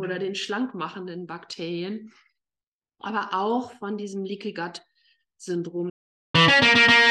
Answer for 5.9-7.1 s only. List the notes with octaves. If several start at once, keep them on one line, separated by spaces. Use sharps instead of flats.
E3
C#4
A#3
A#3
A#3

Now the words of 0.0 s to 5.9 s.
oder den schlankmachenden Bakterien, aber auch von diesem Leaky Gut Syndrom.